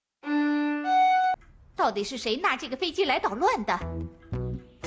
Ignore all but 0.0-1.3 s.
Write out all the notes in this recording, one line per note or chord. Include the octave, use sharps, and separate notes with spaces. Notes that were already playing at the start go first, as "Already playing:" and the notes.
D4
F#5